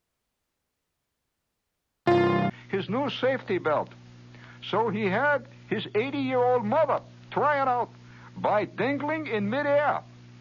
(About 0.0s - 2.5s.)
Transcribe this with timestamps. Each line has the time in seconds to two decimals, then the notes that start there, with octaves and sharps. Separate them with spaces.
2.07 C2 G2 F4